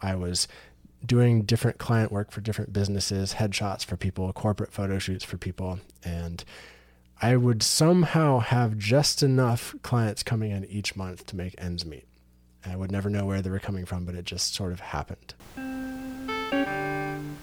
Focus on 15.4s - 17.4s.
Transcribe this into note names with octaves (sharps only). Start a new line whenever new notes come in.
C4
A4
C#4 G4 C#5
D3 G3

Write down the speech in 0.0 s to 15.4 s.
I was doing different client work for different businesses, headshots for people, corporate photo shoots for people. And I would somehow have just enough clients coming in each month to make ends meet. I would never know where they were coming from, but it just sort of happened,